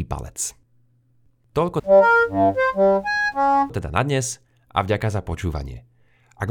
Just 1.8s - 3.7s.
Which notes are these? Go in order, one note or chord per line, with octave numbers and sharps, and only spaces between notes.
G3
A#4
G2
C5
G3
G#5
C#4